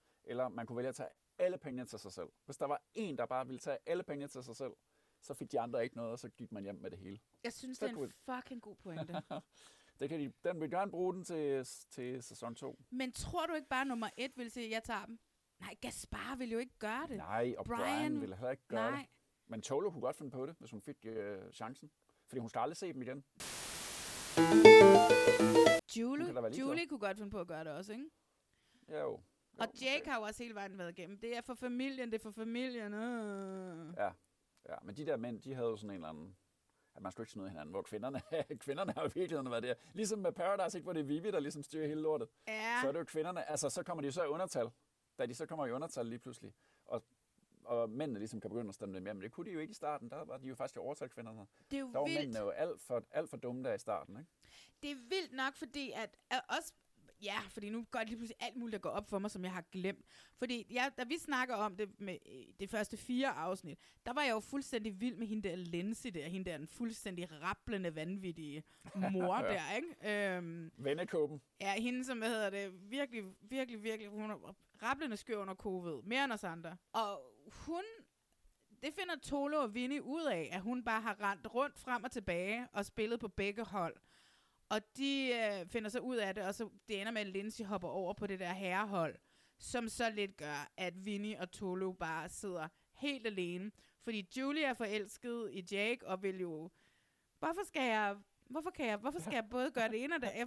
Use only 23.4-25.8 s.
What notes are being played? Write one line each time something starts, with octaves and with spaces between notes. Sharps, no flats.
E3
A3
A4
G3
F5
B4
B4
A2
A#4
E5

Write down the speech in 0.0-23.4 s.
eller man kunne vælge at tage alle pengene til sig selv. Hvis der var en, der bare ville tage alle pengene til sig selv, så fik de andre ikke noget, og så gik man hjem med det hele. Jeg synes, Så det er en kunne- fucking god pointe. Det kan de, den vil gerne bruge den til, til sæson 2. Men tror du ikke bare, at nummer et vil sige, at jeg tager dem? Nej, Gaspar vil jo ikke gøre det. Nej, og Brian, Brian ville heller ikke gøre nej. det. Men Tolo kunne godt finde på det, hvis hun fik øh, chancen. Fordi hun skal aldrig se dem igen.